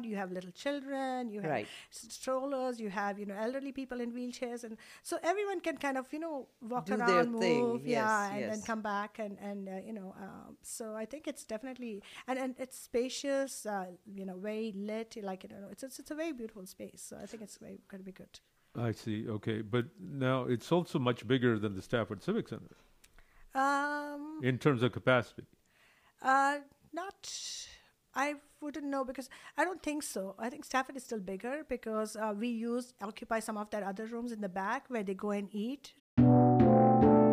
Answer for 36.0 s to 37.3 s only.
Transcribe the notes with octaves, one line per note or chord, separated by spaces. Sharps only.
B2 B3 D4
A3 C4 F4
A3 D4 A4